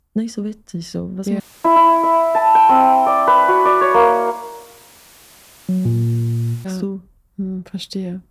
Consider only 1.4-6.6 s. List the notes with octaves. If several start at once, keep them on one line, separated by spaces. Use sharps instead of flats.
E4
E4
E5
A5
G5
C4
D5
B4
F#4
D5
C#5
A#3
F#3
A#2